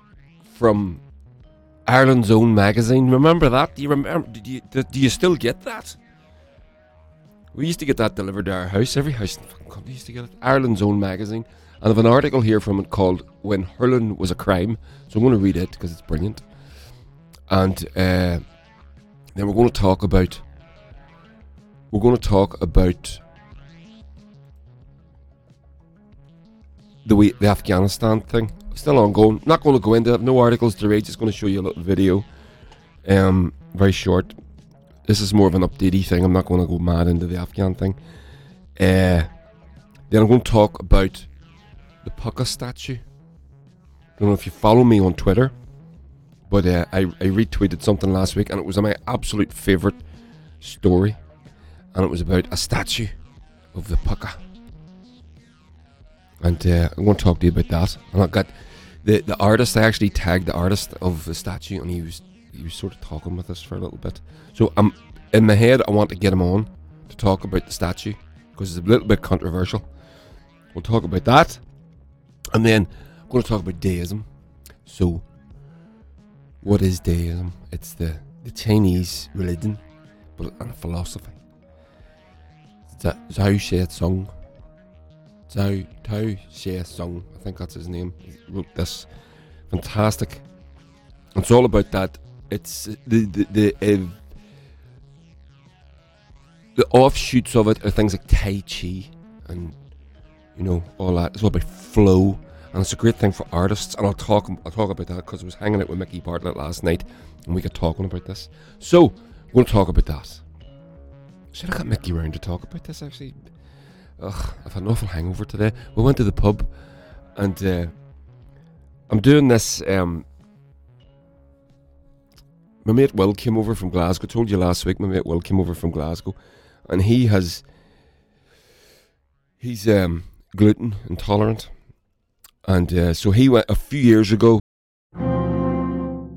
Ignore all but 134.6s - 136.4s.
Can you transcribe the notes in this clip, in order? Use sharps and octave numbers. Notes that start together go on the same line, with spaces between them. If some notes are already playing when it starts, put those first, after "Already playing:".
D2 B2 E3 F3 C4